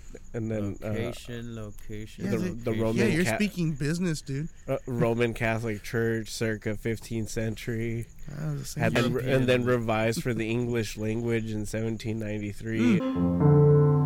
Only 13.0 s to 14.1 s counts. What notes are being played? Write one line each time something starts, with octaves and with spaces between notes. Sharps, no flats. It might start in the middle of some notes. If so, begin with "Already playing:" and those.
Already playing: C4
F2
D3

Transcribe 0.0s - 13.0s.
and then uh, location, location. the- location. the Roman Yeah, you're Ca- speaking business, dude. uh, Roman Catholic Church, circa 15th century, I had then, and then revised for the English language in 1793, Mm.